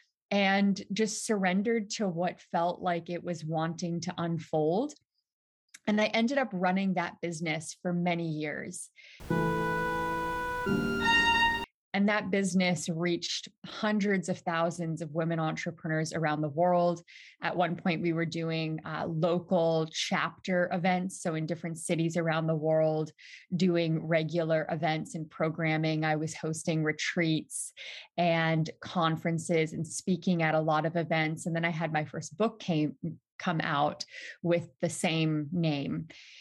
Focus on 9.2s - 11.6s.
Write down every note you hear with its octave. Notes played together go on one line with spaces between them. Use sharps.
E3 A3 B4
A#1 D#2 G3 F6
A#5